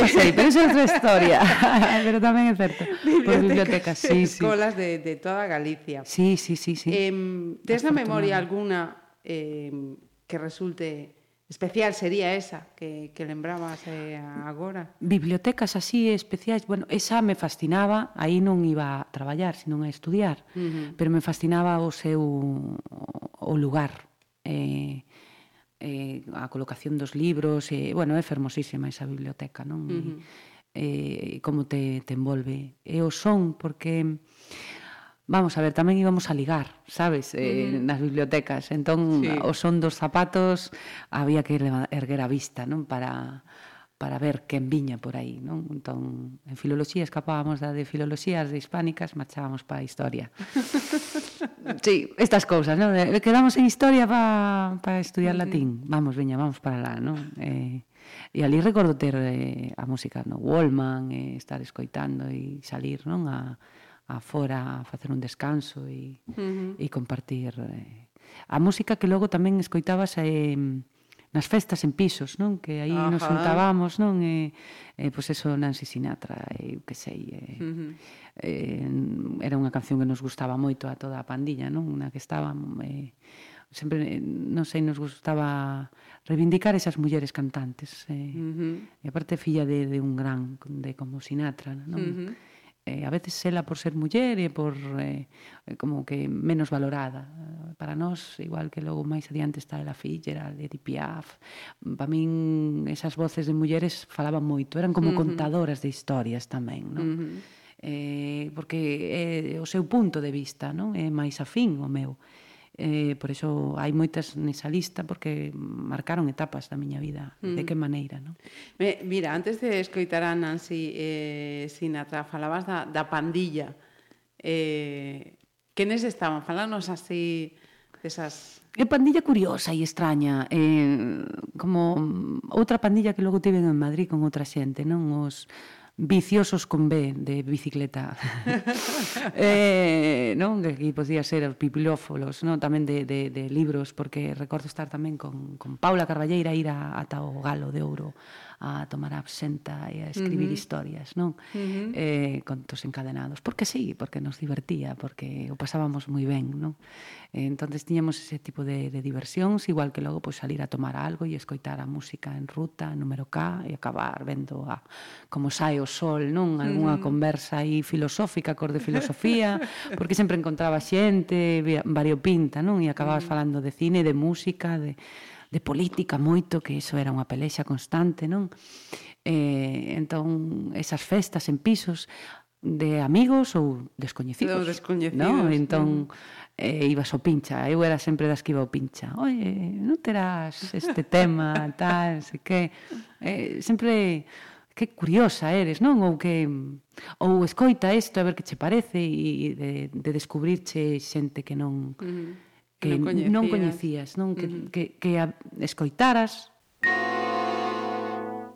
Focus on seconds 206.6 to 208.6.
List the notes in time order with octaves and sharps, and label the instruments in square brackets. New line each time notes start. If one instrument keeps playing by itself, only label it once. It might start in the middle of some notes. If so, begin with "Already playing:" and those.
[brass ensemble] A2 B3 [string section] C4 F4 F#4 [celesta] A#6